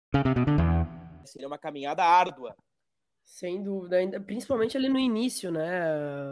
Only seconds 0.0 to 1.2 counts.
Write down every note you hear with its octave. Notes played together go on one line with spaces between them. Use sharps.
C#3
C3
B2
D3
E2